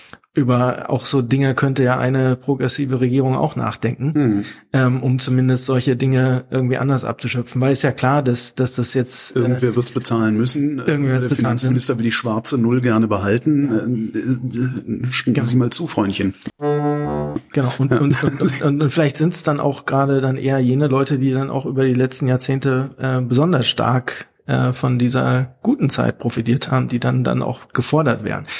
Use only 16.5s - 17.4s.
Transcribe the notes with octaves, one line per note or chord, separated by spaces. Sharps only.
D3
D3
D2